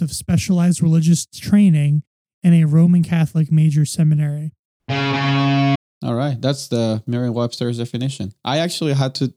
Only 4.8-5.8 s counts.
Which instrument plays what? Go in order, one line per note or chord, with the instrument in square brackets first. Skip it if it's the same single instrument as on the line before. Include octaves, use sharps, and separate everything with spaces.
[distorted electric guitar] C#3
C#3